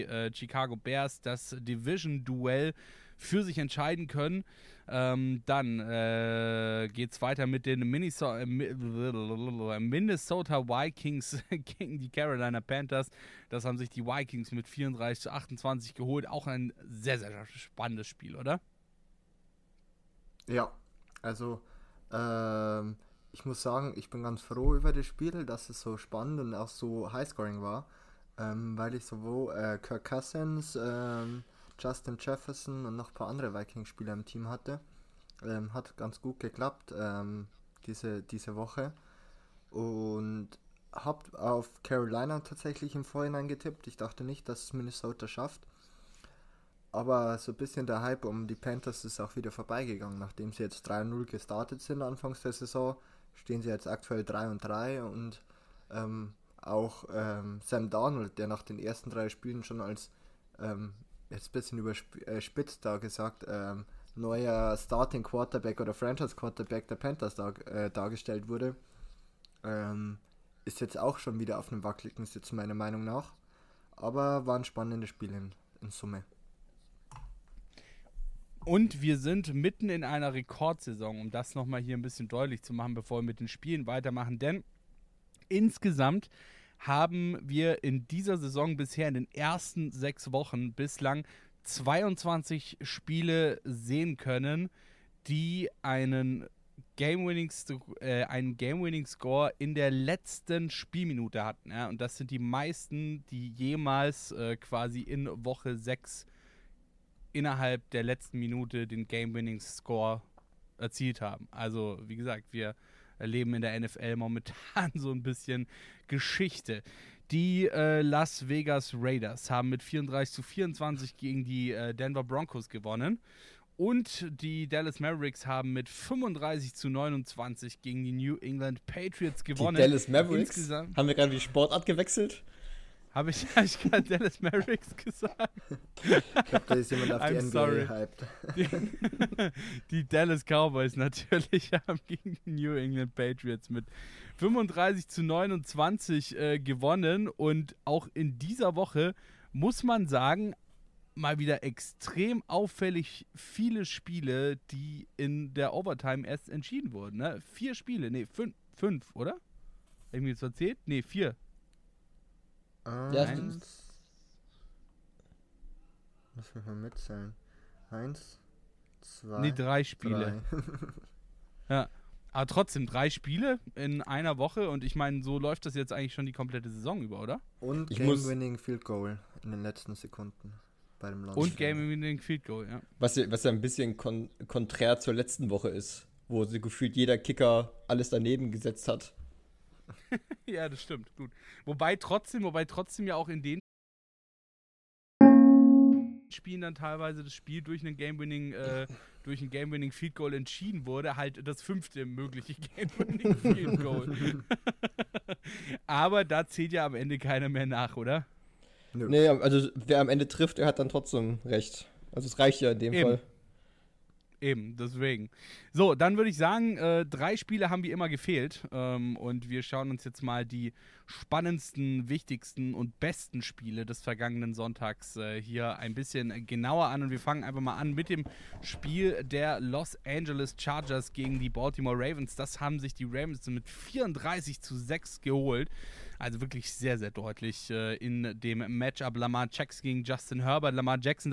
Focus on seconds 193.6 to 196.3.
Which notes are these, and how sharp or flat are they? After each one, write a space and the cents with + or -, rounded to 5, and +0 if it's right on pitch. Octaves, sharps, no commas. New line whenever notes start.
A#3 +10 C#4 -30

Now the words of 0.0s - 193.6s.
äh, Chicago Bears. Das Division-Duell für sich entscheiden können. Ähm, dann äh, geht es weiter mit den Minnesota, äh, Vikings gegen die Carolina Panthers. Das haben sich die Vikings mit 34 zu 28 geholt. Auch ein sehr, sehr spannendes Spiel, oder? Ja, also ähm, ich muss sagen, ich bin ganz froh über das Spiel, dass es so spannend und auch so highscoring war, ähm, weil ich sowohl äh, Kirk Cousins, ähm, Justin Jefferson und noch ein paar andere Vikings-Spieler im Team hatte. Ähm, hat ganz gut geklappt ähm, diese, diese Woche. Und habe auf Carolina tatsächlich im Vorhinein getippt. Ich dachte nicht, dass es Minnesota schafft. Aber so ein bisschen der Hype um die Panthers ist auch wieder vorbeigegangen. Nachdem sie jetzt 3-0 gestartet sind anfangs der Saison, stehen sie jetzt aktuell 3 3 und ähm, auch ähm, Sam Darnold, der nach den ersten drei Spielen schon als, ähm, jetzt ein bisschen überspitzt da gesagt, ähm, neuer Starting Quarterback oder Franchise Quarterback der Panthers dar, äh, dargestellt wurde, ähm, ist jetzt auch schon wieder auf einem wackeligen Sitz, meiner Meinung nach. Aber waren spannende Spiele in, in Summe. Und wir sind mitten in einer Rekordsaison, um das nochmal hier ein bisschen deutlich zu machen, bevor wir mit den Spielen weitermachen. Denn insgesamt haben wir in dieser Saison bisher in den ersten sechs Wochen bislang 22 Spiele sehen können, die einen Game-Winning äh, Game Score in der letzten Spielminute hatten. Ja? Und das sind die meisten, die jemals äh, quasi in Woche 6 innerhalb der letzten Minute den Game-Winning Score erzielt haben. Also, wie gesagt, wir erleben in der NFL momentan so ein bisschen Geschichte. Die äh, Las Vegas Raiders haben mit 34 zu 24 gegen die äh, Denver Broncos gewonnen. Und die Dallas Mavericks haben mit 35 zu 29 gegen die New England Patriots gewonnen. Die Dallas Mavericks? Insgesamt haben wir gerade die Sportart gewechselt? Habe ich, hab ich gerade Dallas Mavericks gesagt? Ich glaube, da ist jemand auf die I'm NBA sorry. hyped. Die, die, Dallas Cowboys natürlich haben gegen die New England Patriots mit 35 zu 29 äh, gewonnen. Und auch in dieser Woche muss man sagen, mal wieder extrem auffällig viele Spiele, die in der Overtime erst entschieden wurden. Ne? Vier Spiele, nee, fünf, fünf oder? Irgendwie jetzt erzählt? Nee, vier. Eins. Ja, stimmt. Lass mich mal mitzählen. Eins, zwei. Nee, drei Spiele. Drei. ja. Aber trotzdem drei Spiele in einer Woche und ich meine, so läuft das jetzt eigentlich schon die komplette Saison über, oder? Und Game-Winning Field Goal in den letzten Sekunden bei dem Launch. Und Game-Winning Field Goal, ja. Was, was ja ein bisschen kon konträr zur letzten Woche ist, wo sie gefühlt jeder Kicker alles daneben gesetzt hat. ja, das stimmt, gut. Wobei trotzdem, wobei trotzdem ja auch in den